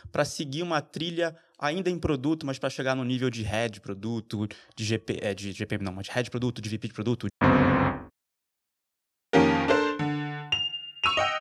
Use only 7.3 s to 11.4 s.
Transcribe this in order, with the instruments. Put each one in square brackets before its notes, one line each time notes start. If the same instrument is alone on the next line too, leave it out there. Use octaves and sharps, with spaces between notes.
[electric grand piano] G1 C#2 F#2 B3 C4
[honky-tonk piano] F2 D#3 A#3 C#4 G4 A#4
D4 A4 A#4 C5
D3
F7
C#6 E6 D#7 F7
D#5 F#5 G5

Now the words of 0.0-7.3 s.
para seguir uma trilha ainda em produto, mas para chegar no nível de head de produto, de GP, é, de GP não, mas de head de produto, de VP de produto,